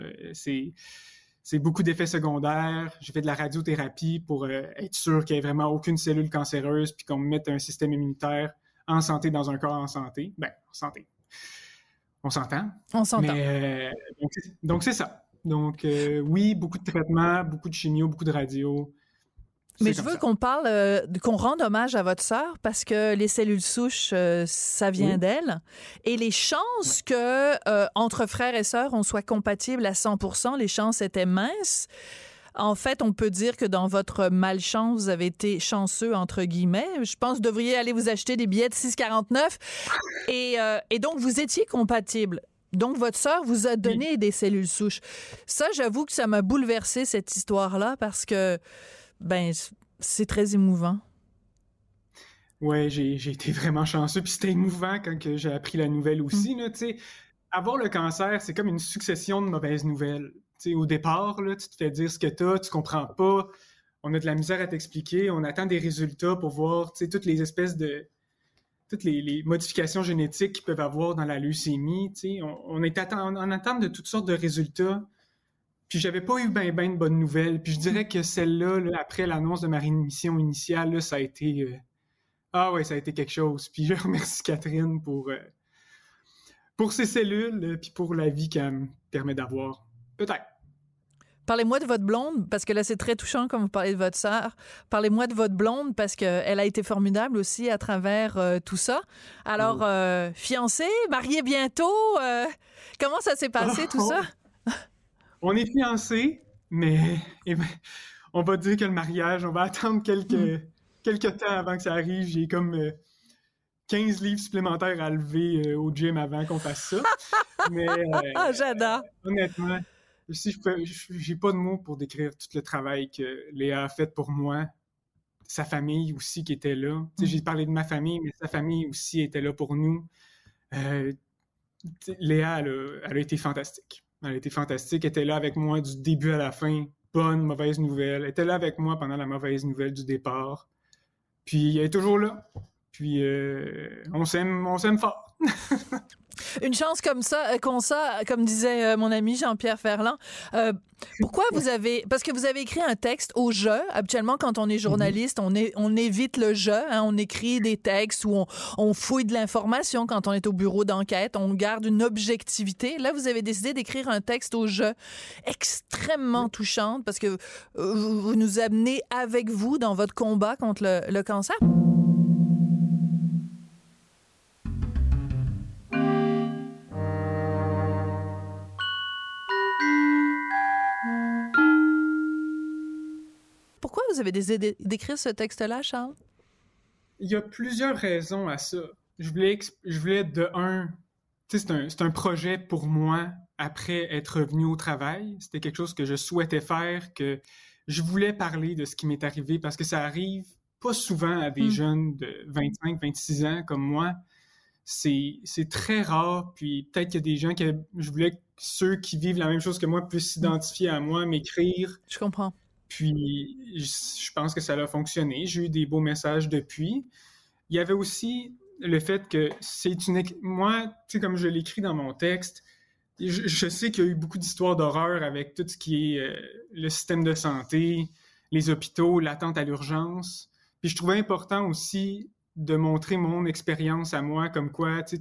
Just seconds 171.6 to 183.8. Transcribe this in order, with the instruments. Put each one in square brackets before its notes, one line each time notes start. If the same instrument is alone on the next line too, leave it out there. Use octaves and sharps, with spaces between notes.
[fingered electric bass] E3 F3 A#3
[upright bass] F1
B3
C2
C#3
C3
G2
[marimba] D#3 C4 [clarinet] A#3 [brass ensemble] G4
[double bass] G2 D#3
[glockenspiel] C#6 F#6 F#7
[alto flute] G4 [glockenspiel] B5 F#6 A#6
[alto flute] D4 [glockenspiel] G6 B6 C7
[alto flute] G5 [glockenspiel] G#6
[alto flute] A#3
[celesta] D#4 F6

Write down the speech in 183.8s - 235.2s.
Pourquoi vous avez décidé d'écrire ce texte-là, Charles? Il y a plusieurs raisons à ça. Je voulais, je voulais de un, tu sais, c'est un, c'est un projet pour moi après être revenu au travail. C'était quelque chose que je souhaitais faire, que je voulais parler de ce qui m'est arrivé parce que ça arrive pas souvent à des hmm. jeunes de 25, 26 ans comme moi. C'est, c'est très rare. Puis peut-être qu'il y a des gens qui, je voulais que ceux qui vivent la même chose que moi puissent s'identifier à moi, m'écrire. Je comprends. Puis, je pense que ça a fonctionné. J'ai eu des beaux messages depuis. Il y avait aussi le fait que c'est une... Moi, tu sais, comme je l'écris dans mon texte, je, sais qu'il y a eu beaucoup d'histoires d'horreur avec tout ce qui est euh, le système de santé, les hôpitaux, l'attente à l'urgence. Puis je trouvais important aussi de montrer mon expérience à moi, comme quoi, tu sais,